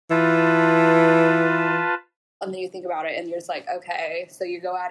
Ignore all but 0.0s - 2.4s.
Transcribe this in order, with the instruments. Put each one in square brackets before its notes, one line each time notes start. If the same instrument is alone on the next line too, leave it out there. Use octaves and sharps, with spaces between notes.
[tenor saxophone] E3 [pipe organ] F4 B4 A5